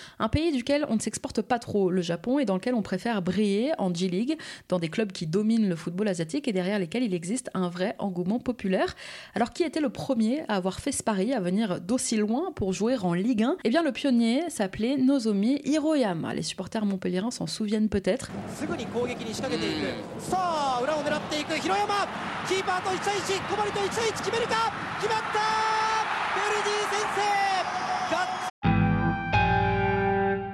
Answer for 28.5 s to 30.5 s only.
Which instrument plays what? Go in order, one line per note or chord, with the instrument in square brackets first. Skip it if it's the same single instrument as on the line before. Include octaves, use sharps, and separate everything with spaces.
[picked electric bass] G#1 G#3 [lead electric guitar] E2 E3 [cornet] G5
[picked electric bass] A#1 G2 F3 [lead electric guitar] G3 G#5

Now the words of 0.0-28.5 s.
Un pays duquel on ne s'exporte pas trop, le Japon, et dans lequel on préfère briller en J-League, dans des clubs qui dominent le football asiatique et derrière lesquels il existe un vrai engouement populaire. Alors qui était le premier à avoir fait ce pari, à venir d'aussi loin pour jouer en Ligue 1 Eh bien le pionnier s'appelait Nozomi Hiroyama. Les supporters montpelliérains s'en souviennent peut-être. 仕掛けていく。さあ裏を狙っていく。広山。キーパーと1対1小針と1対1決めるか？決まった！ベルディ先制